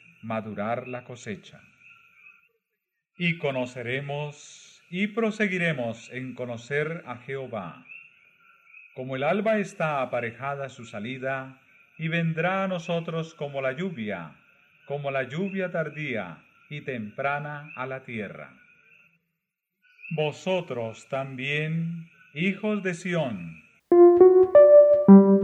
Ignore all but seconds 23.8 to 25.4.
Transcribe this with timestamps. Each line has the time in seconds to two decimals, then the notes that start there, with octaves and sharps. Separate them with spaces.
23.92 F4
24.21 F#4
24.55 D5
25.08 G3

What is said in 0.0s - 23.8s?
madurar la cosecha. Y conoceremos y proseguiremos en conocer a Jehová. Como el alba está aparejada su salida, y vendrá a nosotros como la lluvia, como la lluvia tardía y temprana a la tierra. Vosotros también, hijos de Sión,